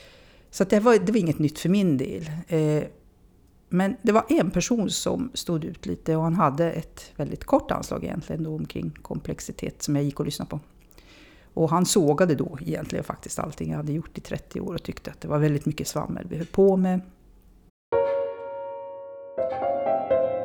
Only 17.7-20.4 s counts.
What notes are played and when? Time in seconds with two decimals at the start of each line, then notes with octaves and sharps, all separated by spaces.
17.92 A#4 C#5
19.38 C5 E5
19.52 G5
19.62 C#5 F5
19.86 E5 G5
20.11 C5 E5